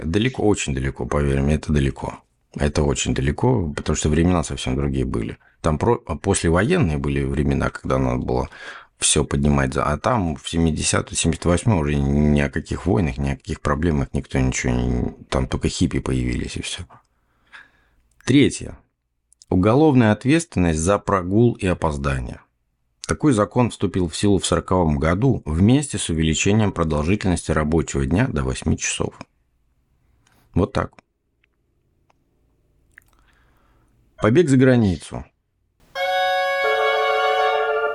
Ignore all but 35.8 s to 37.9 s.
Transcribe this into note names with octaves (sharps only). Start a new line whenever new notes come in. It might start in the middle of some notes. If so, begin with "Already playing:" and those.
C#5 F#5
A4 D5 F5